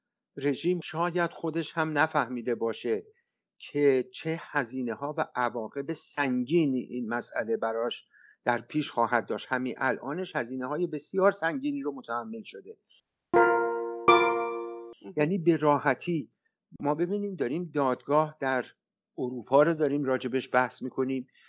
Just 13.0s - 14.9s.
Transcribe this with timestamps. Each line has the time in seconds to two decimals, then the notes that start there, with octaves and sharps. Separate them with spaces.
13.34 F4 A#4
14.08 F4 A#4 D6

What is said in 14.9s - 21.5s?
یعنی به راحتی ما ببینیم داریم دادگاه در اروپا رو داریم راجبش بحث می‌کنیم.